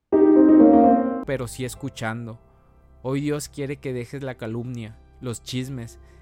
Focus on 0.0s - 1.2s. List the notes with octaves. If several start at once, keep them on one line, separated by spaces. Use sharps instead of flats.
D#4 G4
C4 D#4
D#4
A#3 C#4
A#3
C4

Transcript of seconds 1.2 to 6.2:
pero sí escuchando. Hoy Dios quiere que dejes la calumnia, los chismes.